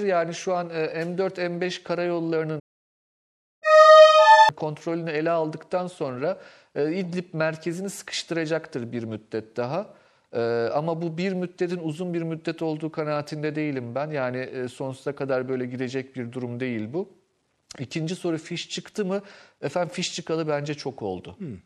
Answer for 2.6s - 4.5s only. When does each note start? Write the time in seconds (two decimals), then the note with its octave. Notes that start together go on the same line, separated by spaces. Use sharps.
3.62 D#5
4.17 A5